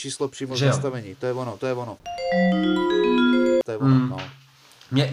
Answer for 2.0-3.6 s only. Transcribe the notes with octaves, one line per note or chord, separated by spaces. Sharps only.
F5
C5
F#3
D#4
F4
B5
G#4
B3
F4
C5
C5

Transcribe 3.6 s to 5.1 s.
to je ono. Hmm. No. Mě,